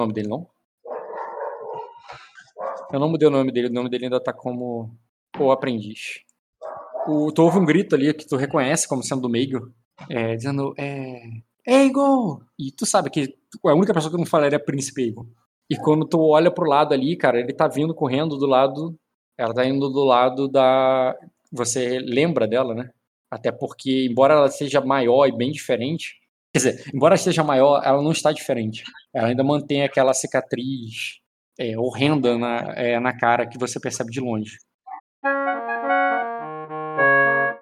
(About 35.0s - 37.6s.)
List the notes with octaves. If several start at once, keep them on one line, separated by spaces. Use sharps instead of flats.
C#4 G#5
F#5
A#3
G#5
C#4
F#5
A#3
D#3
D#3
C#3 C#5
A#3